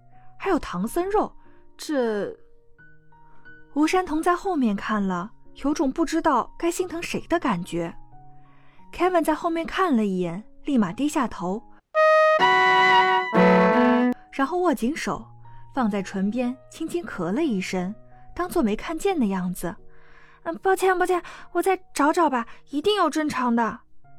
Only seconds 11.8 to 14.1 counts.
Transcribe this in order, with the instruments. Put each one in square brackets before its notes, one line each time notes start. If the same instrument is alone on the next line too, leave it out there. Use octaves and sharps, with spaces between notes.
[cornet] D#5
[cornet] F#4 [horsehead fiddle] B5
[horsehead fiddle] F#3 B4 [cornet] A3
[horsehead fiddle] B3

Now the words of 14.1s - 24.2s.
然后握紧手，放在唇边，轻轻咳了一声，当做没看见的样子。嗯，抱歉，抱歉，我再找找吧，一定有正常的。